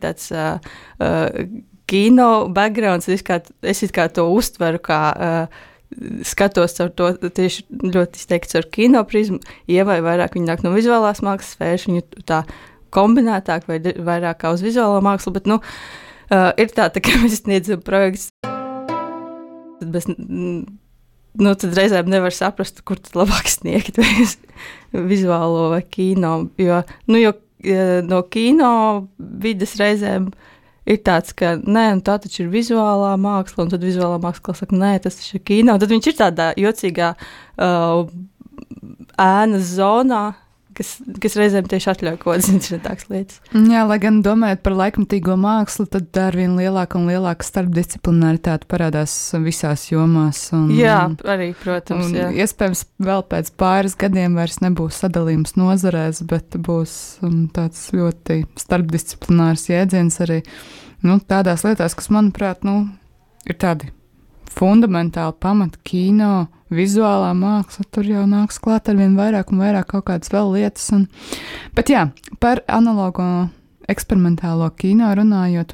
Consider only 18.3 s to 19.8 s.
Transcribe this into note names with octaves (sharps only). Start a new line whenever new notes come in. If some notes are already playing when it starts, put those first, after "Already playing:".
C4
E4